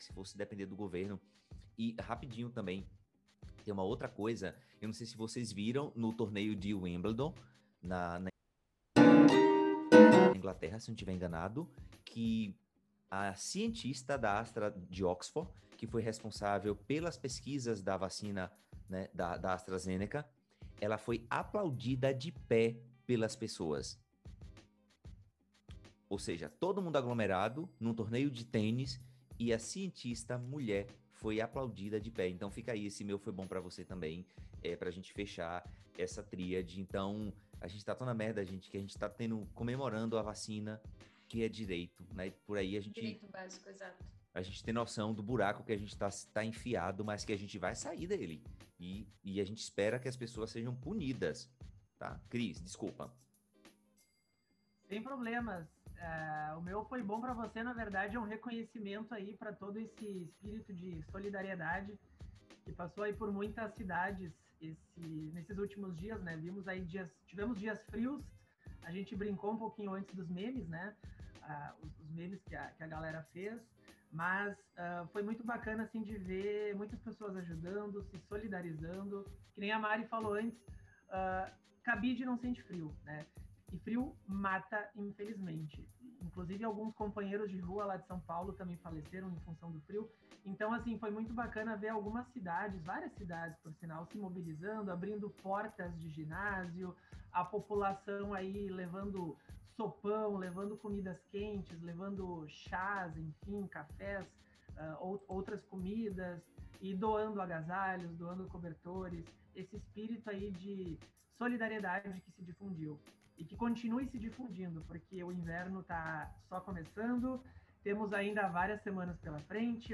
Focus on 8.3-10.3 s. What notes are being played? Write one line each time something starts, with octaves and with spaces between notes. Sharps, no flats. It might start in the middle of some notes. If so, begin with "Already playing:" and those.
F2 D3 E3 A#3 C#4 D4
D#4 G4 A#5
G#3 A3 D4 D#4 B4
D3 F#3 G#3 F4